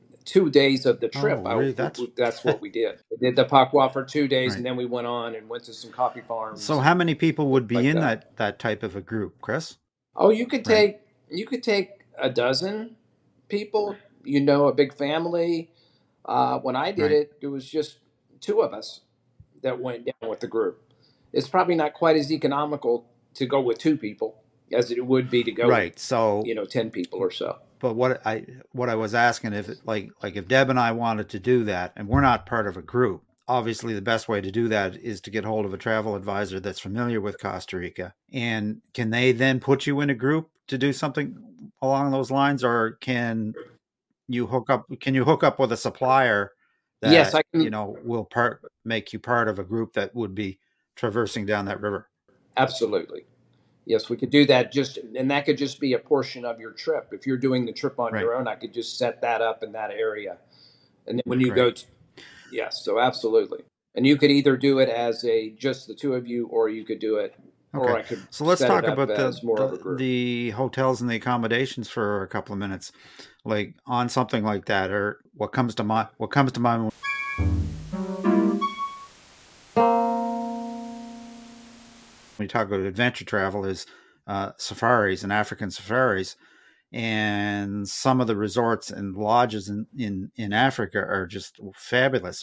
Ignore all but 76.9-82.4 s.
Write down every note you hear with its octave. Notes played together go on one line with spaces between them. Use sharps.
C#6 G#6 C#7 D7
E2 G2
G#1
F#3 G3
G3 G#3 A#3 E4 F4 G4
C#6
A#3 C4